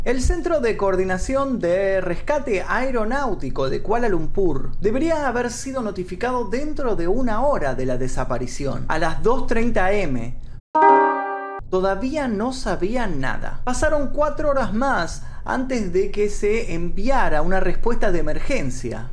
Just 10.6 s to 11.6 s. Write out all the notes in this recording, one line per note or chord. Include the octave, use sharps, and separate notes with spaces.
D#4
G4
C#4
D5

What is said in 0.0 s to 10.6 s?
El Centro de Coordinación de Rescate Aeronáutico de Kuala Lumpur debería haber sido notificado dentro de una hora de la desaparición, a las 2.30 am.